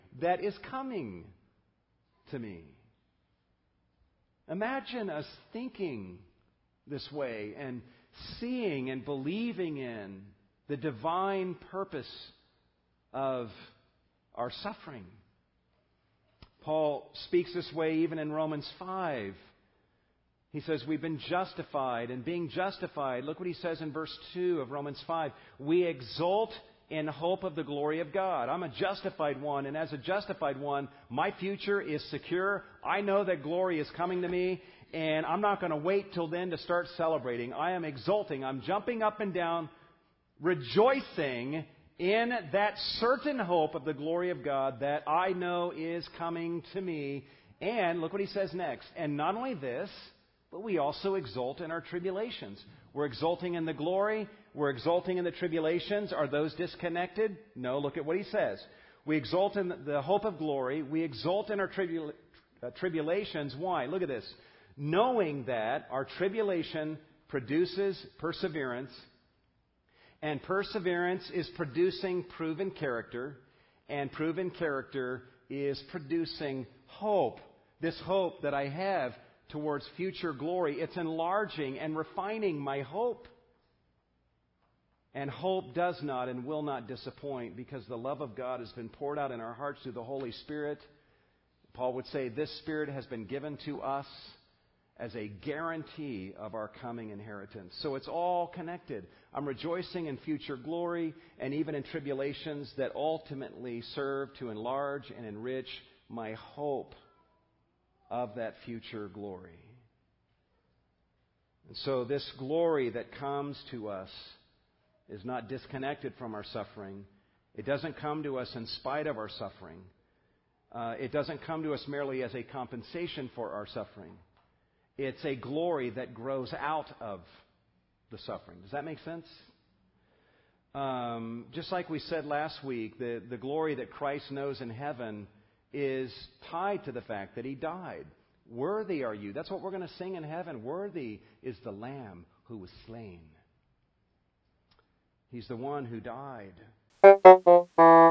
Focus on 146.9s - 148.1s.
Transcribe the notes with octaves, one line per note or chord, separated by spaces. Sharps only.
G3
F#3
F3
E3